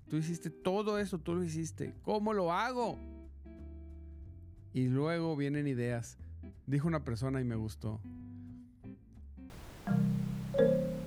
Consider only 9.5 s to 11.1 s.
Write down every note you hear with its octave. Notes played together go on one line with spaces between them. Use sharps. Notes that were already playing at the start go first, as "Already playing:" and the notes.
C3 E3 G3
C#5
E3 G3 A#3 C#4 A#4 C5